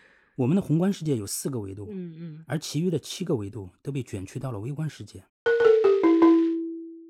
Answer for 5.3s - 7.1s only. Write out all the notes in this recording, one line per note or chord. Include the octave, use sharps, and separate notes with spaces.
A#4
A#4
A4
G4
E4
E4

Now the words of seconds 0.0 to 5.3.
我们的宏观世界有四个维度，嗯嗯而其余的七个维度都被卷曲到了微观世界。